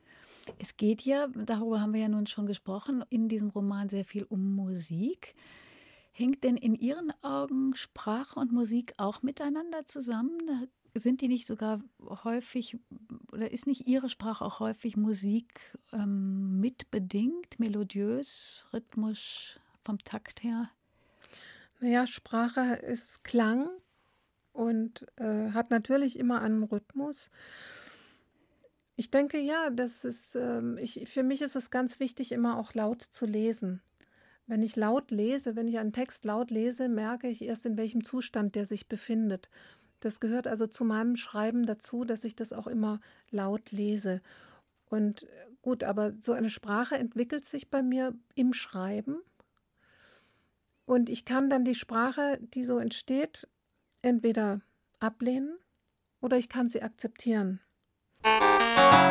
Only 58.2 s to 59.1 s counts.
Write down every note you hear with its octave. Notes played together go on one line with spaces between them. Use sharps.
A3
G#2 G4
A#3
F#3 C#4 C#5
C#3 F#3 E4